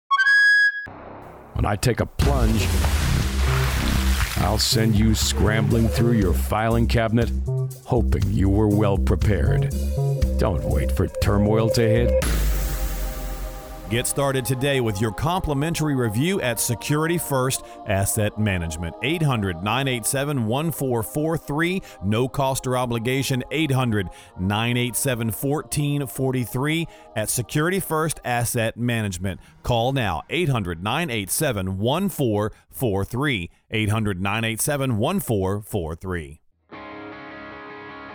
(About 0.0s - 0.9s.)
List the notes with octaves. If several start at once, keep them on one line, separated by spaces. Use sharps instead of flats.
C#6
G6
G#6